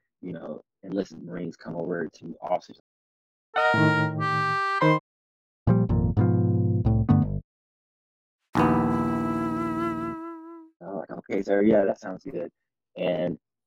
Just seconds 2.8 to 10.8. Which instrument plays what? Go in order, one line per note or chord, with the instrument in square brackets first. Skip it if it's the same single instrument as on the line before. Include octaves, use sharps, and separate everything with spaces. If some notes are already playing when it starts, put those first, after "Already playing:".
[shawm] A#4 [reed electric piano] D#5 F#5
[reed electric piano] A2 D#3
[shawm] G4
[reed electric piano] D#3 C5 B5 [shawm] C6
[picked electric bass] A#2 F3 G3
G#1 F2 A#2
G#2 B2 F3
C2 A2
G2 D3 A3 B3
G1
[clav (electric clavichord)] A#1 D#2 B3 [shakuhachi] E4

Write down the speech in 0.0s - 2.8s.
you know enlisted Marines come over to officers.